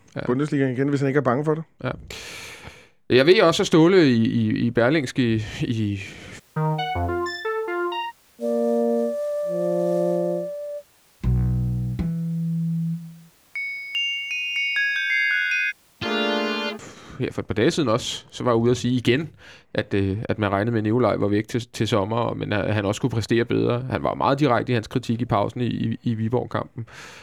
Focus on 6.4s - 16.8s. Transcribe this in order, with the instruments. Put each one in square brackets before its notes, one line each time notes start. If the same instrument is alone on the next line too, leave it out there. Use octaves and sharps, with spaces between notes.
[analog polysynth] D#3
F#5
F2
F4
A6
A4
F4
A#5
[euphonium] A#3 [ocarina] D5
[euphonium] F3
[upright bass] B1
E3
[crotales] C#7
F7
D#7
C#7
G#6
G6
C7
F#6
D#7
[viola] A3 G#4 [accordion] A#3 D4 [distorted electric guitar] F4